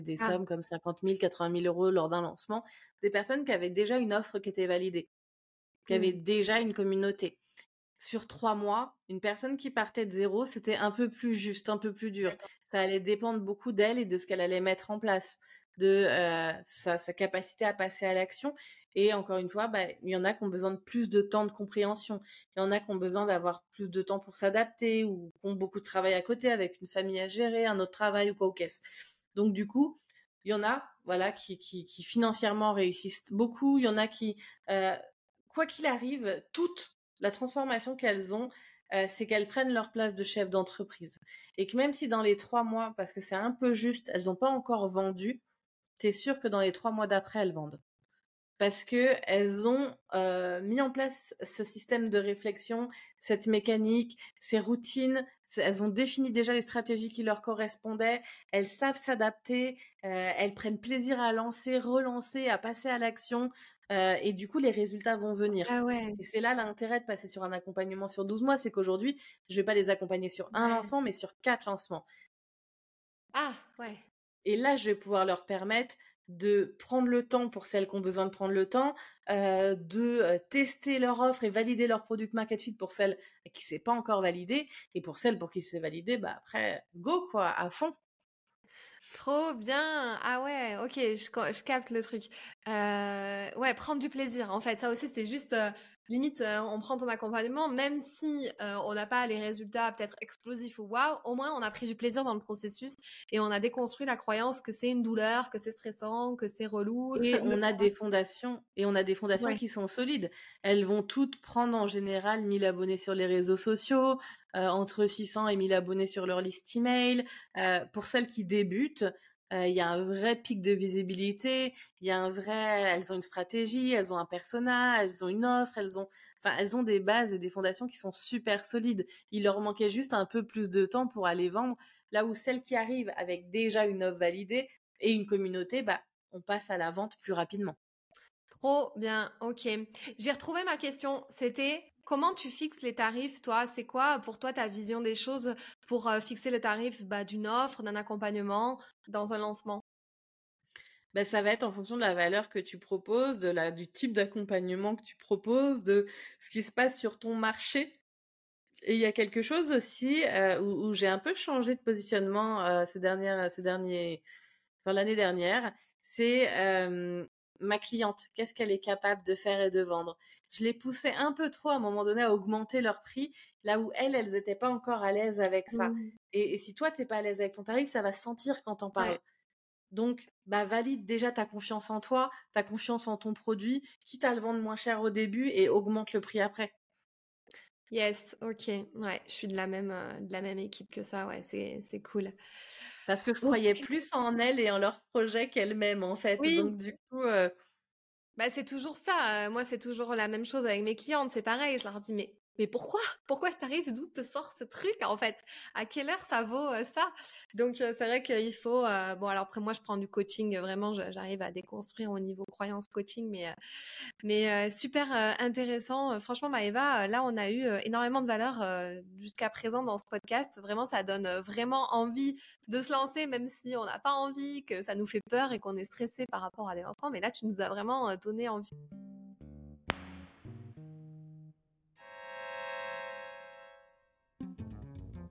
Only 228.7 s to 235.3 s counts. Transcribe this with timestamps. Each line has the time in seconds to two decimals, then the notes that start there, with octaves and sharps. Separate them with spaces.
228.72 D3
228.92 G3 C4
229.41 D2
229.87 E2 G2 F#3 C#4
230.45 G#2 B2 A#3
230.77 D#3
232.03 C5 C#5 E5 G#5 A#5
234.40 F#3 C4
234.58 F2 G#2 B2 A3
234.70 B1 G#2
234.82 C#3
234.95 A1 F#2
235.13 E2 F3